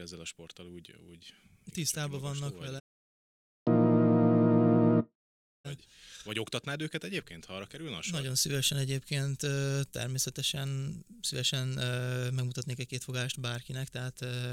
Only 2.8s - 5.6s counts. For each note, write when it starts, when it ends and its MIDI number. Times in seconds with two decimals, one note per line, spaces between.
3.67 5.00 46
3.67 5.00 52
3.67 5.00 53
3.67 5.00 58
3.67 5.00 63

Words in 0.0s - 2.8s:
ezzel a sporttal úgy... úgy Tisztában vannak vagy, vele.